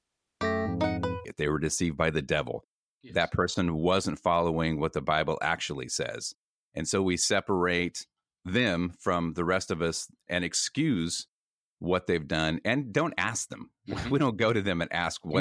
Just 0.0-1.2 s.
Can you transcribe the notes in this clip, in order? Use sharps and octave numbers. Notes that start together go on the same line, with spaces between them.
F#2 A3 G4 A#6
F2 G#2
D#4 F#5
B4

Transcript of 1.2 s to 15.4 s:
it, they were deceived by the devil. Yes. That person wasn't following what the Bible actually says. And so we separate them from the rest of us and excuse what they've done and don't ask them. Mm-hmm. We don't go to them and ask what